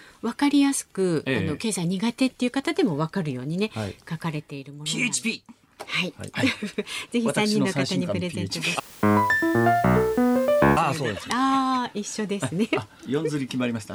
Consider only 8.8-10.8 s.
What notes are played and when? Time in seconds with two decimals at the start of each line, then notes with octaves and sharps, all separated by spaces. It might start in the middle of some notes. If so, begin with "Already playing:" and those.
9.03 G#2
9.17 B5
9.30 A6
9.42 E4
9.55 A#2
9.66 F5
9.84 B1
9.96 A4
10.17 B3
10.36 C5
10.48 D5
10.62 C#2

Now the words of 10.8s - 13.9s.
あ、そうです。ああ、一緒ですね。四釣り決まりました。